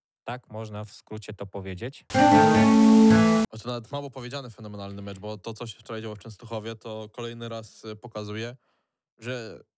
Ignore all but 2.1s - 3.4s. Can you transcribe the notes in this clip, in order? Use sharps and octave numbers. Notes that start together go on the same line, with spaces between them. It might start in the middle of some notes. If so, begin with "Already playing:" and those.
C4 D4
D#3 A3
A3 C#4
E3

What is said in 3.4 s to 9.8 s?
To nawet mało powiedziany fenomenalny mecz, bo to, co się wczoraj działo w Częstochowie, to kolejny raz y, pokazuje, że